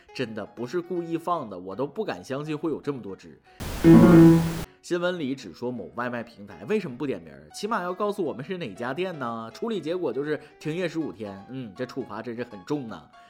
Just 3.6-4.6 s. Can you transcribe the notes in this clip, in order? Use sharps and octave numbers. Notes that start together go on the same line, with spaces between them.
E3
A2
F3
E3